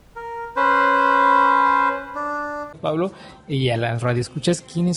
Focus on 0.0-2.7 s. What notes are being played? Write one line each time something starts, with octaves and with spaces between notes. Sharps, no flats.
A#4
C#4 B4 C5
D4